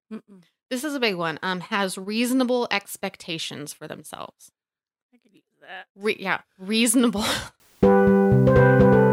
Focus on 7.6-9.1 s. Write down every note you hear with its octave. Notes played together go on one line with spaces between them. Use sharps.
G3 G4 B4
G3
C3
C5
C3 G4 B4
G3 G4 B4
A4